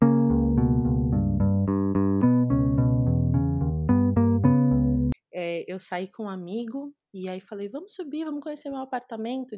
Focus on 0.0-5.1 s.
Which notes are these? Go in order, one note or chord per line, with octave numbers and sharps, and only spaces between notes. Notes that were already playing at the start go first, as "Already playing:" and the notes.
C#3 A#3
C#2
B2
C#2
G2
G2
G2
G2
B2 B3
C#2 C#4
B2
E2
C#3
D#2
G2 B3
G2 A#3
C#3 B3
C#2